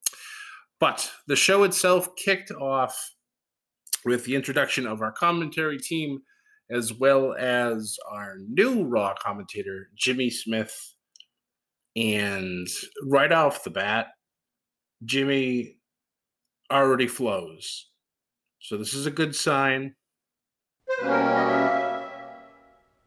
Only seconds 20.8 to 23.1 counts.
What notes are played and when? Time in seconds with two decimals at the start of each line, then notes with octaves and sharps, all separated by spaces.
20.89 C5
20.98 B2 G3 A#3 C#4 B4
21.11 A#4
21.35 D#5
21.48 E5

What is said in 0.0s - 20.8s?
But the show itself kicked off with the introduction of our commentary team, as well as our new Raw commentator, Jimmy Smith. And right off the bat, Jimmy already flows. So this is a good sign.